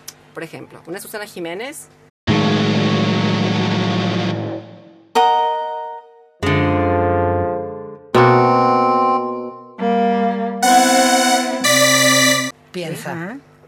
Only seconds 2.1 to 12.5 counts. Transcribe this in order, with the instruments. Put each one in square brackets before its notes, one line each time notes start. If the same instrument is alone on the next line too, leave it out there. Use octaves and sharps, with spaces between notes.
[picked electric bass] A2 D#3 G#3 [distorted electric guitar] F3 F#3
[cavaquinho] A#4 D#5 F#5 A#5
[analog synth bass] F#2 [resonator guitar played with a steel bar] D3 G#3 [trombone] F3
[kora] B2 A#3 F#4 [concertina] C4
[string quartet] G3 A#3
[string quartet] B3 C4 E4 [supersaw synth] F#5
[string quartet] C3 [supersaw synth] D5 B6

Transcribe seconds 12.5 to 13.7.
Piensa.